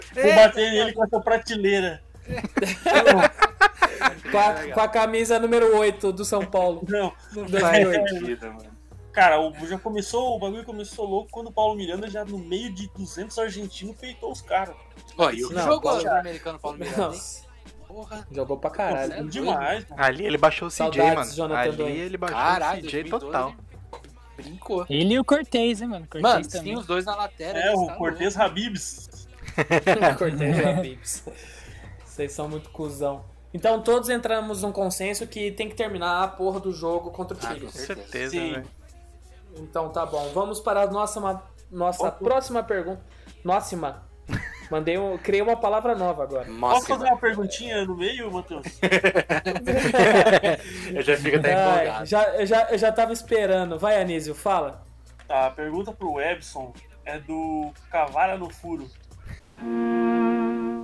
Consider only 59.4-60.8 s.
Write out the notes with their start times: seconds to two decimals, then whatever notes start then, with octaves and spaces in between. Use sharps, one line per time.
59.62 A#3 F4